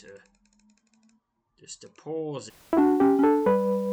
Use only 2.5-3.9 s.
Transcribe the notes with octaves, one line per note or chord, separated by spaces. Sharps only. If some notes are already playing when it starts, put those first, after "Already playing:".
E4
D4 F#4
C#4 G4
C#4
D4 A4
G3 B4